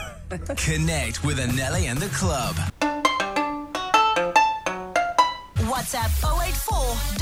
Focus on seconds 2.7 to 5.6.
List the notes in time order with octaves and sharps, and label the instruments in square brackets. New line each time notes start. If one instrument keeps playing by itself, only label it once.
[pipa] D4
C6
G3
D4
F#4
A4
F3
A5
F#3
F5
B5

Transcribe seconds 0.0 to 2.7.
Connect with Anele and the club.